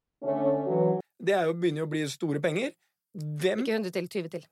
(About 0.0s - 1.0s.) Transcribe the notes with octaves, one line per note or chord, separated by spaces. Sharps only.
D3 A3 C#4
E3 F#3